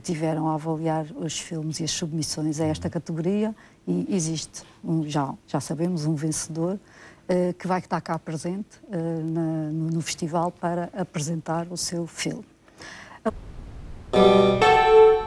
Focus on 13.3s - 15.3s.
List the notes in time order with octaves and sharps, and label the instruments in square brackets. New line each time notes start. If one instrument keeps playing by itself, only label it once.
[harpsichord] B2 G3
[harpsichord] F#4 G5 [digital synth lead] A4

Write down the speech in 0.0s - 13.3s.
tiveram a avaliar os filmes e as submissões a esta categoria e existe, um, já, já sabemos, um vencedor uh, que vai estar cá presente uh, na, no, no, festival para apresentar o seu filme. A